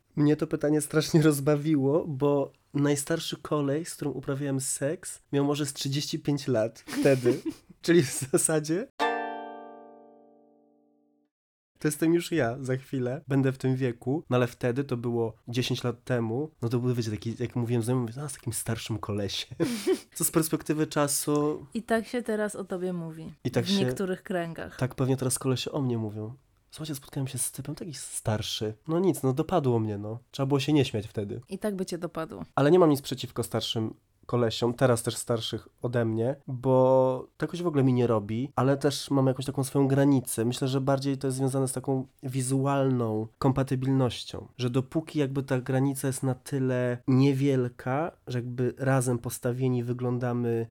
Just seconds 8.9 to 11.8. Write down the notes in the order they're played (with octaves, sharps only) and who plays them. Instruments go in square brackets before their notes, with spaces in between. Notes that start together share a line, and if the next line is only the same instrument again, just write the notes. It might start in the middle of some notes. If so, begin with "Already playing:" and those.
[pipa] D3 A#3 G4 A5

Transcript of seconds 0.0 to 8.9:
Mnie to pytanie strasznie rozbawiło, bo najstarszy kolej, z którym uprawiałem seks, miał może z 35 lat wtedy. Czyli w zasadzie